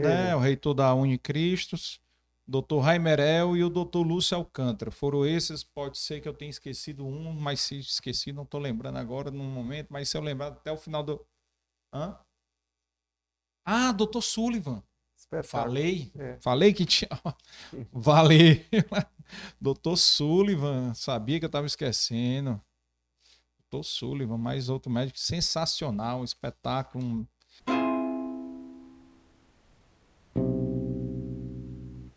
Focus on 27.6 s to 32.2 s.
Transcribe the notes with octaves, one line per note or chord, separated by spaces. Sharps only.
C4 E4 F4 G#4 E5
B1 C3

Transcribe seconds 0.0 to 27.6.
né? O reitor da Unicristos. Dr. Raimerel e o Dr. Lúcio Alcântara. Foram esses, pode ser que eu tenha esquecido um, mas se esqueci, não estou lembrando agora no momento, mas se eu lembrar até o final do. Hã? Ah, Dr. Sullivan. Falei, é. falei que tinha. Valeu. Doutor Sullivan, sabia que eu estava esquecendo. Doutor Sullivan, mais outro médico sensacional, espetáculo, um,